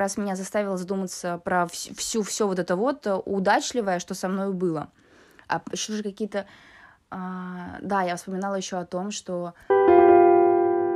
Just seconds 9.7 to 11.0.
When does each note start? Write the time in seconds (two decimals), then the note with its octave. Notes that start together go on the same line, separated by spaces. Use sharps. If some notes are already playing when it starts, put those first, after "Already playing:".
Already playing: G4 B4
9.88 F4
9.98 G4
10.08 F4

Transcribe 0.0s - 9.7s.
раз меня заставило задуматься про всю, все вот это вот э, удачливое, что со мной было. А еще же какие-то а, да, я вспоминала еще о том, что